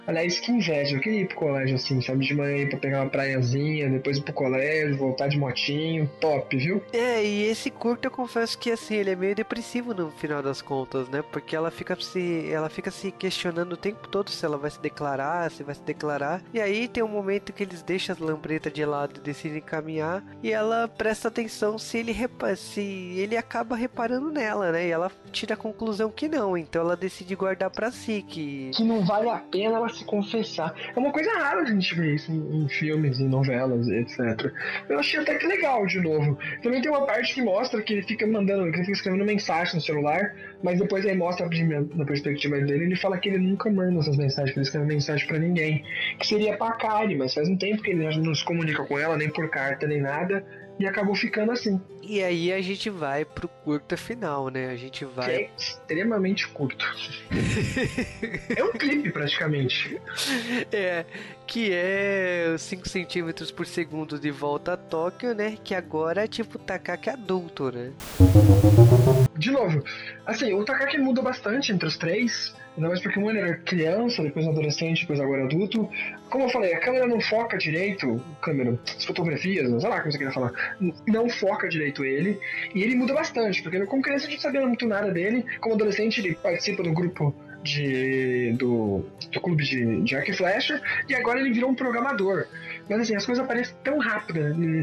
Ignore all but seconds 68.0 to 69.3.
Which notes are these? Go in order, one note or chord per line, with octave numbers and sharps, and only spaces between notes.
F#2
G#2
G2
G#2
A#2
B2
C3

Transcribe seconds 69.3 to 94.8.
De novo, assim, o Takaki muda bastante entre os três. Ainda mais porque um era criança, depois adolescente, depois agora adulto. Como eu falei, a câmera não foca direito, câmera, as fotografias, sei lá como você queria falar, não foca direito ele. E ele muda bastante, porque como criança a gente sabia muito nada dele. Como adolescente, ele participa do grupo de, do, do clube de, de arco e flecha, e agora ele virou um programador. Mas assim, as coisas aparecem tão rápidas